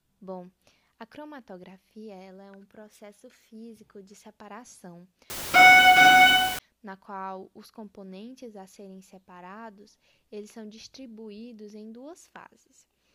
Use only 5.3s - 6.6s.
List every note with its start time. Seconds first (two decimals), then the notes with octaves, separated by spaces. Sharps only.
5.54 F#5
5.96 F#5